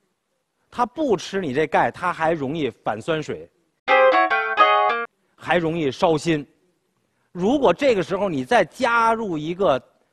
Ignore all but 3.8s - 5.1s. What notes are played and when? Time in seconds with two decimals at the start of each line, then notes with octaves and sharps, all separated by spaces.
3.88 C4 G4 G#4 C5
4.12 E4 F#4 C#5
4.30 A3 F5 G5
4.57 G#4 C#5 D#5 F#5
4.89 A#3